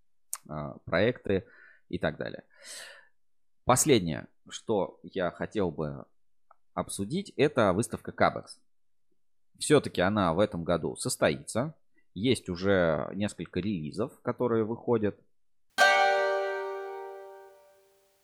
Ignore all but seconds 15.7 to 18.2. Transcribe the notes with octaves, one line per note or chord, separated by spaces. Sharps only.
G4 A#4 D5 F#5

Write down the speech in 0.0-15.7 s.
а, проекты и так далее. Последнее, что я хотел бы обсудить, это выставка Кабекс. Все-таки она в этом году состоится. Есть уже несколько релизов, которые выходят.